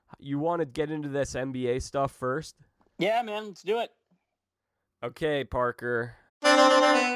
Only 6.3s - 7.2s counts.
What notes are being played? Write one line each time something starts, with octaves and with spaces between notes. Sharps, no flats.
C4 D4
C4 D4
C4 D4
C4 D4
B3